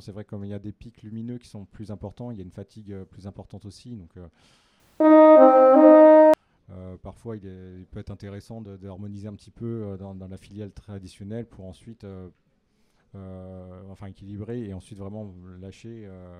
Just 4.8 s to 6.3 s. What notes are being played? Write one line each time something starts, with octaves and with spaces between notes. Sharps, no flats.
D#4
C4
D#4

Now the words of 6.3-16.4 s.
parfois il, peut être intéressant d'harmoniser un petit peu dans, la filiale traditionnelle pour ensuite enfin équilibrer et ensuite vraiment lâcher,